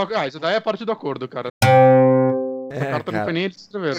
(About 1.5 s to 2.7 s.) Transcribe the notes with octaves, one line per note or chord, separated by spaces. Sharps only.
C3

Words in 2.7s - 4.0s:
Essa é, carta cara. não foi nem eles escreveram.